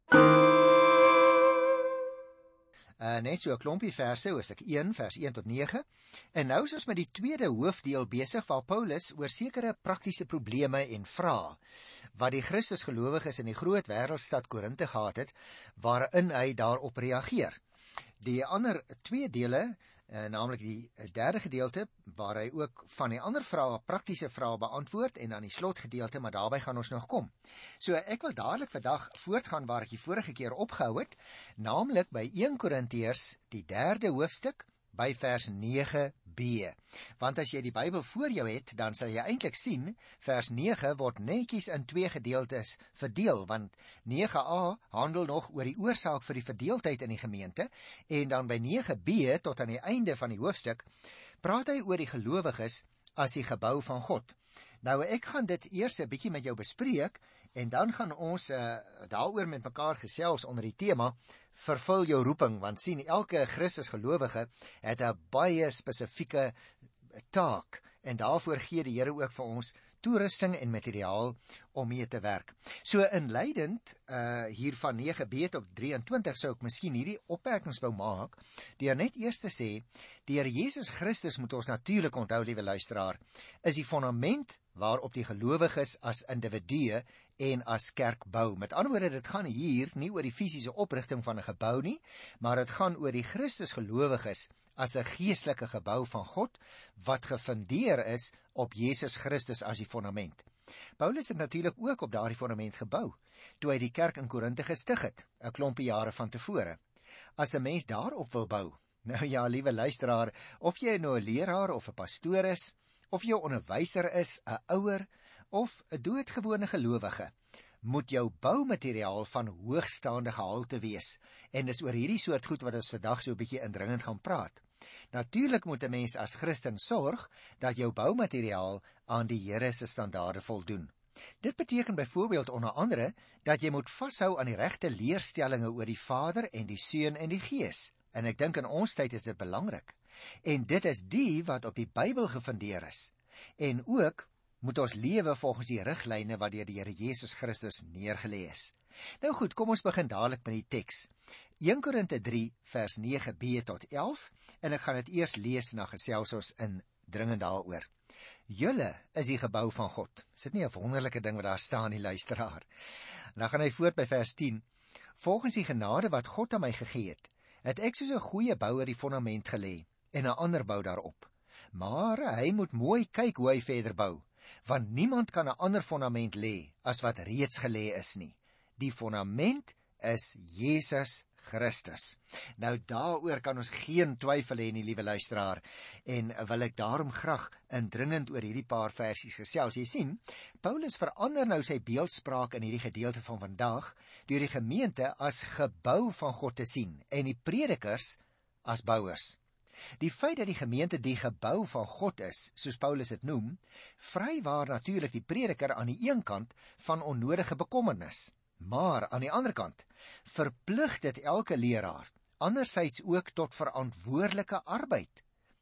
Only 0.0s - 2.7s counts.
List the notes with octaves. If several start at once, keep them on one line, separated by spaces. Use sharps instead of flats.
D#3 E4 C5 D6 F#6